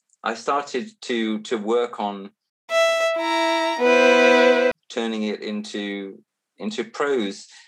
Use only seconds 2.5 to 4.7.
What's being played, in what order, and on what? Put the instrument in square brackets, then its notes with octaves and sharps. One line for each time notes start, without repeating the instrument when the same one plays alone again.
[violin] E5
E4 A#5
[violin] B3 E4 [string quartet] B4 C5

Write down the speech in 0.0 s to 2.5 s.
I started to to work on